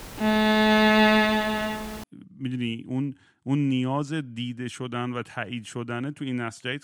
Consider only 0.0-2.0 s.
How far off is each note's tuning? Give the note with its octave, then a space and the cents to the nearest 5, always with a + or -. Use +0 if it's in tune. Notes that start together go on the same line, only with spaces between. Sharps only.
A3 -40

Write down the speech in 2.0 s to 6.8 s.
می‌دونی اون اون نیاز دیده شدن و تایید شدن تو این نسل جدید